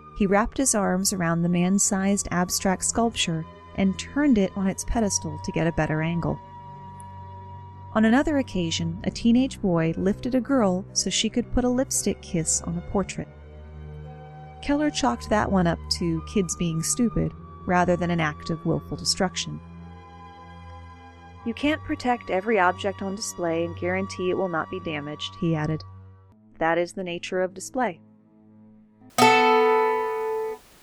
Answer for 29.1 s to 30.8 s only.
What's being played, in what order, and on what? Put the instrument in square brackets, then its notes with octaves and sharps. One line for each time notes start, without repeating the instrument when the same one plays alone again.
[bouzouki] B3 A4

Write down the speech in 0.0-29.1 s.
he wrapped his arms around the man sized abstract sculpture and turned it on its pedestal to get a better angle. On another occasion, a teenage boy lifted a girl so she could put a lipstick kiss on a portrait. Keller chalked that one up to kids being stupid rather than an act of willful destruction. You can't protect every object on display and guarantee it will not be damaged, he added. That is the nature of display.